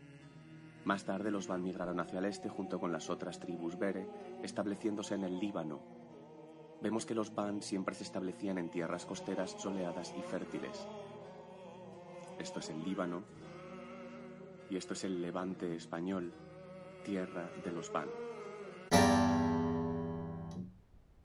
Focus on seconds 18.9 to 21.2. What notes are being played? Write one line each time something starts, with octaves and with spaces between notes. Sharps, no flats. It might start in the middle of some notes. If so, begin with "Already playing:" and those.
E2 G2 D5 G5 A5 A#5